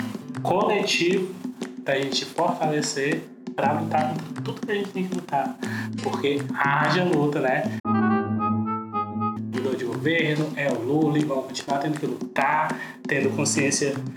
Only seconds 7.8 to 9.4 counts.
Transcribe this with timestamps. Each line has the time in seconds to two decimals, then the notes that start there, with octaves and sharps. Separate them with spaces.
7.85 A2 G#4
7.94 G4
7.99 A2 F#4
8.10 G#2 G4
8.25 A2
8.36 G#2 G#4
8.46 A2
8.66 A4
8.93 G#2 G#4
9.11 A2
9.21 G#4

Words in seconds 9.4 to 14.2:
Mudou de governo, é o Lula e vamos continuar tendo que lutar, tendo consciência